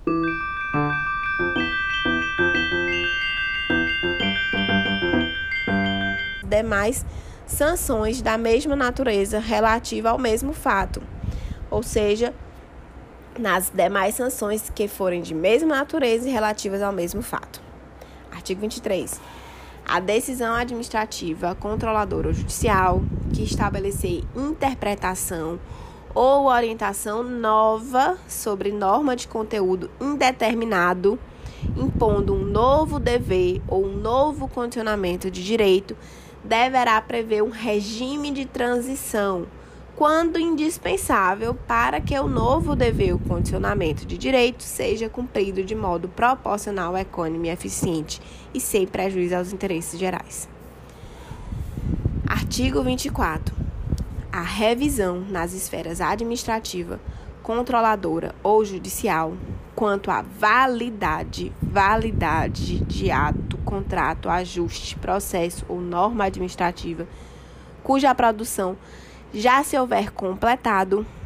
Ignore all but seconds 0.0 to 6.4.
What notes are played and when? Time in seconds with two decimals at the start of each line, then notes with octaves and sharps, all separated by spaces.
0.07 E3 D6
0.23 G6 D7
0.41 D6
0.57 G6 D7
0.74 D3 D6
0.90 G6 D7
1.07 D6
1.23 G6 D7
1.39 F2 G6
1.56 E2 B6 E7 G7
1.72 G6
1.89 B6 E7 G7
2.05 E2 G6
2.22 B6 E7 G7
2.38 F2 G6
2.54 E2 B6 E7 G7
2.72 F2 G6
2.88 C7 F7
3.04 G6
3.21 C7 F7
3.37 G6
3.54 C7 F7
3.70 E2 G6
3.87 C7 F7
4.03 F2 G6
4.20 G2 G7
4.23 D7
4.36 G6
4.53 G2 D7
4.57 G7
4.69 G2 G6
4.85 G2 D7 G7
5.02 F2 G6
5.13 E2
5.19 D7 G7
5.35 G6
5.52 C7 G7
5.68 G2 G6
5.85 C7 G7
6.01 G6
6.18 C7 G7